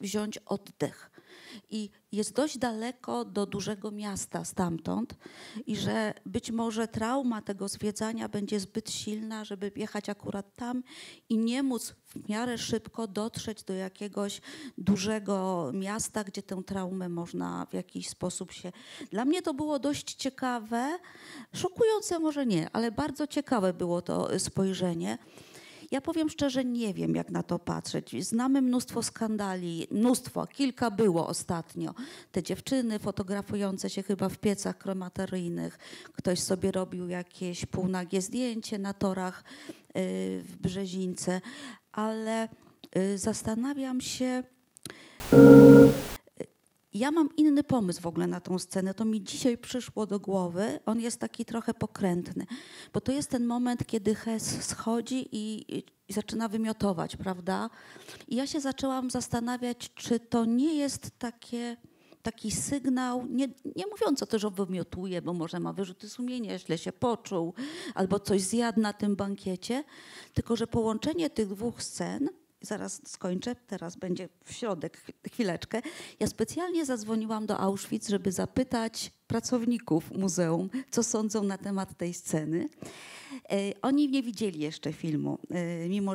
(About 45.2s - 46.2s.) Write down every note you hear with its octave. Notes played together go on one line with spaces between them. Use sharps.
C#3 G#3 A#3 C4 C#4 A#4